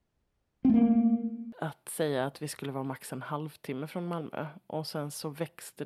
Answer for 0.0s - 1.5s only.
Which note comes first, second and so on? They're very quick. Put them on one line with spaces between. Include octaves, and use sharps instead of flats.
C4 A3 A#3